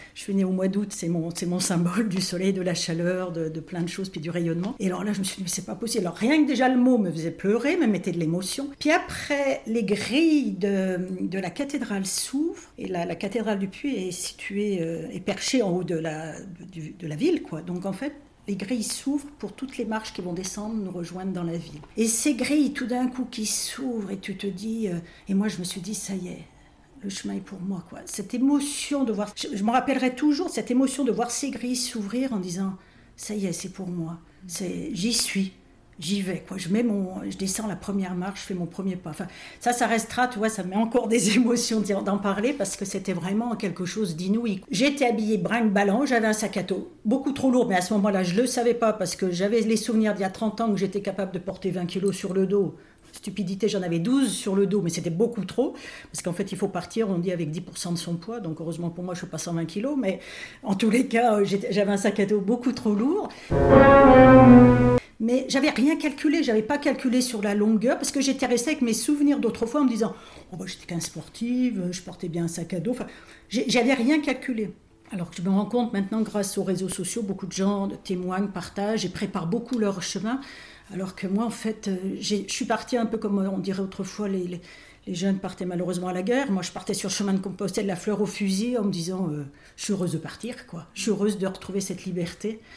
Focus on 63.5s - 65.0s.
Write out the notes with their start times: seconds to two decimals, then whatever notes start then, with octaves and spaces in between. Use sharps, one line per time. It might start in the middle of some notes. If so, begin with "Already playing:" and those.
Already playing: F2 C#3
63.70 C#4
64.07 E2 B2 C4
64.43 B3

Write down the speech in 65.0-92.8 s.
mais j'avais rien calculé, j'avais pas calculé sur la longueur, parce que j'étais restée avec mes souvenirs d'autrefois en me disant, oh, bah, j'étais qu'un sportive, je portais bien un sac à dos, enfin, j'avais rien calculé. Alors que je me rends compte maintenant, grâce aux réseaux sociaux, beaucoup de gens témoignent, partagent et préparent beaucoup leur chemin. Alors que moi, en fait, euh, je suis partie un peu comme on dirait autrefois les, les jeunes partaient malheureusement à la guerre. Moi, je partais sur le chemin de Compostelle, la fleur au fusil, en me disant euh, Je suis heureuse de partir, quoi. Je suis heureuse de retrouver cette liberté.